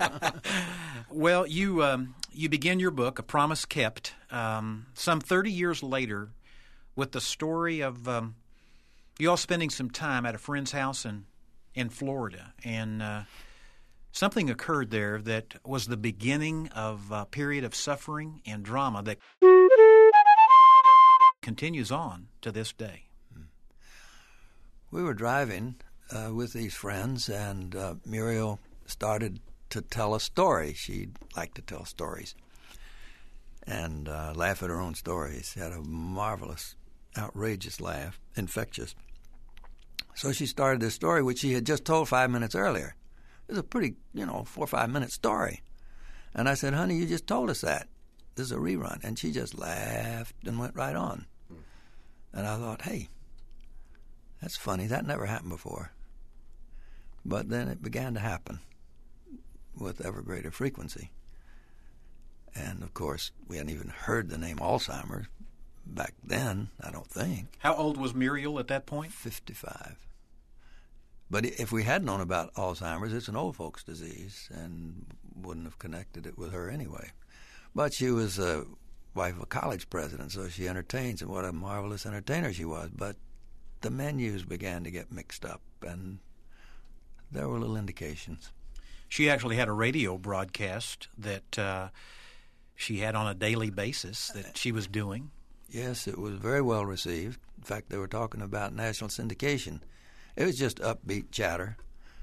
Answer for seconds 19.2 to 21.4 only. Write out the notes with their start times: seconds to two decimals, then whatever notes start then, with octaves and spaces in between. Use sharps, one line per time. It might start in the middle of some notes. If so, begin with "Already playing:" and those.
19.42 F#4
19.70 C5
19.77 A4
20.13 G#5
20.25 G#5
20.36 A5
20.49 C6
20.84 C6
21.20 C6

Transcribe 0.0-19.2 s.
well, you um, you begin your book, A Promise Kept, um, some 30 years later, with the story of um, you all spending some time at a friend's house in in Florida, and uh, something occurred there that was the beginning of a period of suffering and drama that